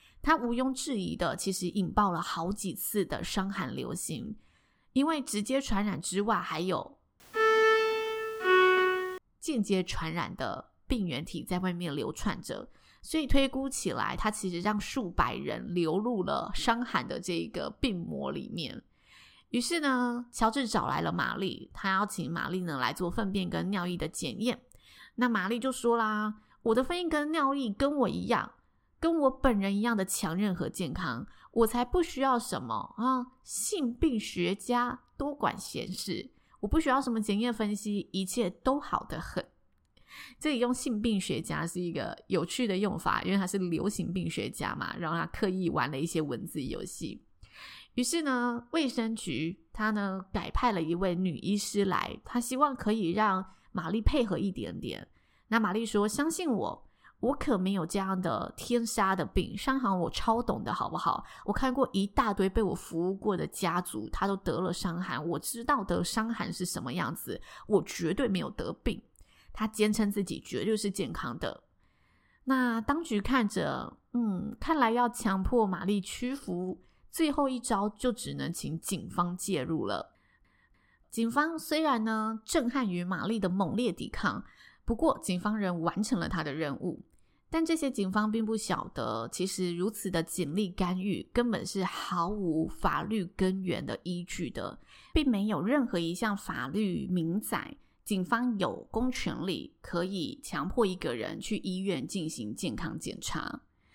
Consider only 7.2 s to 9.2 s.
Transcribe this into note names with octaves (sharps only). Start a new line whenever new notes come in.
A4
F#4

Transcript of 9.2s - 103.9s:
间接传染的。病原体在外面流窜着，所以推估起来，它其实让数百人流入了伤寒的这个病魔里面。于是呢，乔治找来了玛丽，他邀请玛丽呢来做粪便跟尿液的检验。那玛丽就说啦：“我的粪液跟尿液跟我一样，跟我本人一样的强韧和健康，我才不需要什么啊性病学家多管闲事，我不需要什么检验分析，一切都好得很。”这里用性病学家是一个有趣的用法，因为他是流行病学家嘛，然后他刻意玩了一些文字游戏。于是呢，卫生局他呢改派了一位女医师来，他希望可以让玛丽配合一点点。那玛丽说：“相信我，我可没有这样的天杀的病，伤寒我超懂的，好不好？我看过一大堆被我服务过的家族，他都得了伤寒，我知道得伤寒是什么样子，我绝对没有得病。”他坚称自己绝对是健康的。那当局看着，嗯，看来要强迫玛丽屈服，最后一招就只能请警方介入了。警方虽然呢震撼于玛丽的猛烈抵抗，不过警方仍完成了他的任务。但这些警方并不晓得，其实如此的警力干预根本是毫无法律根源的依据的，并没有任何一项法律明载。警方有公权力，可以强迫一个人去医院进行健康检查。